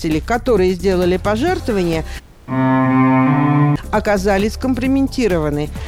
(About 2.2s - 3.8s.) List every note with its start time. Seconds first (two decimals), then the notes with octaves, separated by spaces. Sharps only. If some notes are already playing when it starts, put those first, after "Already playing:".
2.49 C3
2.88 C3
3.26 D3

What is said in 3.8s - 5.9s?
оказались компрометированы.